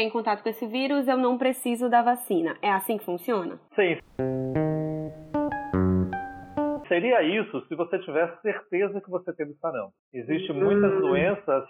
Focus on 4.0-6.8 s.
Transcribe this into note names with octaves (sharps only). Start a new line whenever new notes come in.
C3
D#3
D4
G#5
F#2
G5
D4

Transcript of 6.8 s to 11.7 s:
seria isso se você tivesse certeza que você teve sarampo. Existem muitas doenças